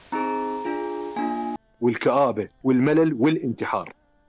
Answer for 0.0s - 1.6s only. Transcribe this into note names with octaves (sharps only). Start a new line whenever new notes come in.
C4 D#4 G#4 A#5
D4 F4 G#4
A#3 D4 F4 G#5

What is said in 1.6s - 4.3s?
والكآبة والملل والانتحار.